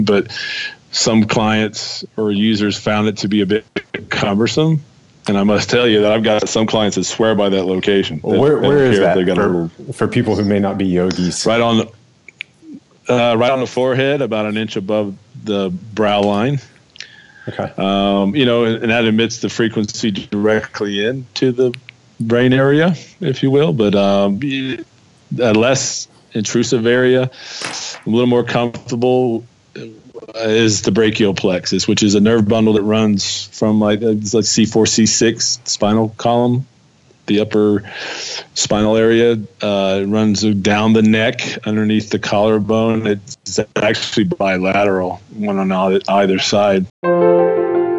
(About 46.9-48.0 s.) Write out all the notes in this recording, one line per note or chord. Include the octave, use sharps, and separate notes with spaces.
F3 C5
A4
G4
F4
F4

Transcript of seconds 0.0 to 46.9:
but some clients or users found it to be a bit cumbersome. And I must tell you that I've got some clients that swear by that location. Well, where, where is that They got a for, little- for people who may not be yogis? right on the uh, right on the forehead, about an inch above the brow line. Okay. Um, you know, and, and that emits the frequency directly into the brain area, if you will. But um, a less intrusive area, a little more comfortable, uh, is the brachial plexus, which is a nerve bundle that runs from like like C4, C6 spinal column, the upper spinal area. Uh, it runs down the neck, underneath the collarbone. It's actually bilateral, one on either side.